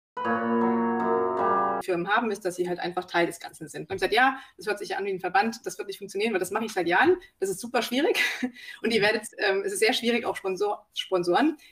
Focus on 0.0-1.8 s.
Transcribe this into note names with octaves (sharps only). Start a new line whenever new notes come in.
B4
A#2 C#5
F#3
F#2
C#3 G3